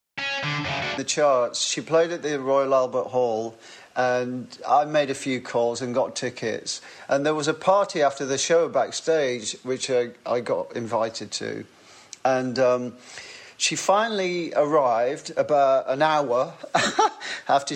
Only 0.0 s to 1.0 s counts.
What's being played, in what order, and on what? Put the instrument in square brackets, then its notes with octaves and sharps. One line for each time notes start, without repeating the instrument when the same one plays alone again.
[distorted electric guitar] C#4
D3
F#2 C#3
D4 F#4